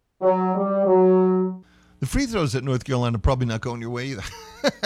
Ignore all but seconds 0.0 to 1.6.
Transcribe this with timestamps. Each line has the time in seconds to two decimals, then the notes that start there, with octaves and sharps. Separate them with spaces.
0.22 F#3
0.55 G3
0.86 F#3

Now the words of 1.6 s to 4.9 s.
the free throws at North Carolina are probably not going your way either.